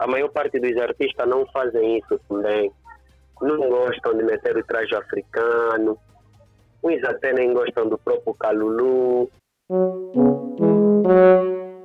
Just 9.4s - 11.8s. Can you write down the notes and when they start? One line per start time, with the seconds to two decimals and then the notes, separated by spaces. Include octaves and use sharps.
9.71 F#3
10.16 C#3 B3
10.60 E3 G#3
11.05 F#3